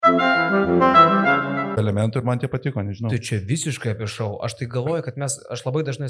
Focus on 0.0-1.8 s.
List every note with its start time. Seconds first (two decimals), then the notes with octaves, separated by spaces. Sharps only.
0.04 F2 E5
0.19 C4 F5
0.35 E3
0.50 G3
0.65 F2
0.80 C4
0.95 E3 E5
1.10 G3
1.25 C#3 F5
1.40 C#3
1.56 G3 E5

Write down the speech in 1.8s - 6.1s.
elementų ir man tie patiko, nežinau. Tai čia visiškai apie šau. Aš tai galvoju, kad mes, aš labai dažnai